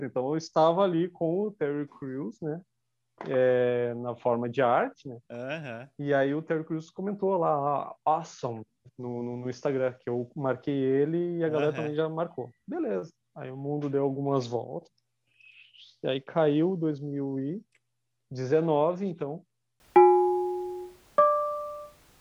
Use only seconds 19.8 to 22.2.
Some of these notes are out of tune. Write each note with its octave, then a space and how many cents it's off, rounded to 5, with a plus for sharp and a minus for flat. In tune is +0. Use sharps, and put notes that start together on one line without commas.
F#4 -40 G#5 +0
D5 +15 D6 +0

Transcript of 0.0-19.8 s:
Então eu estava ali com o Terry Crews, né? É, na forma de arte, né? Uhum. E aí o Terry Crews comentou lá, awesome, no, no, no, Instagram, que eu marquei ele e a galera uhum. também já marcou. Beleza. Aí o mundo deu algumas voltas. E aí caiu 2019, então,